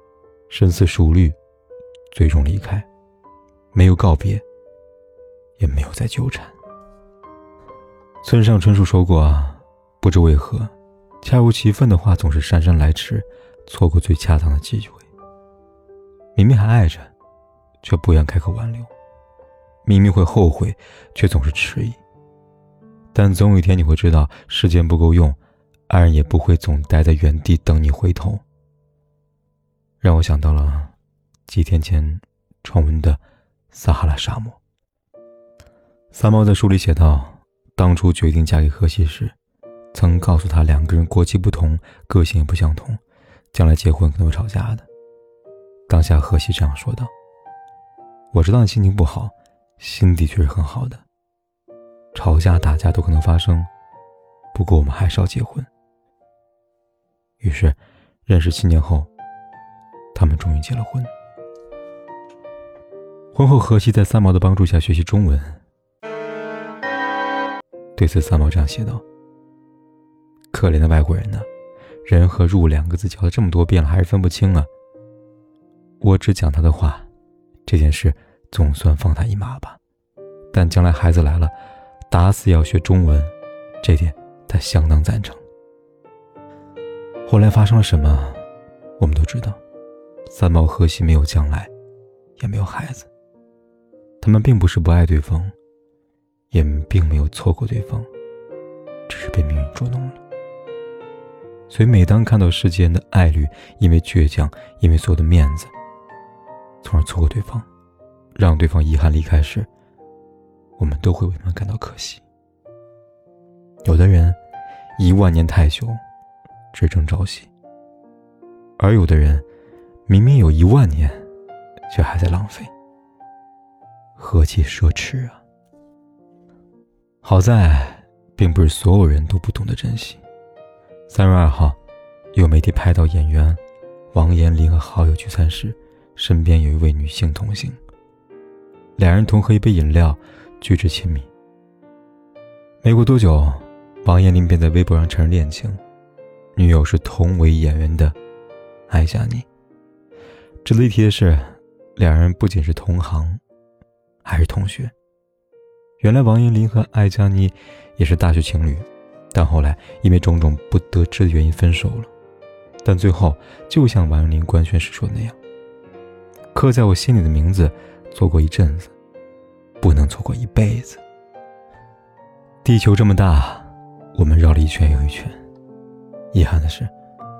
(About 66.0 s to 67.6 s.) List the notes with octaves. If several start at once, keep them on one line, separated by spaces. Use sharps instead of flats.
D#3 G#3 A3
G#2 C#4 B4 G5 A#6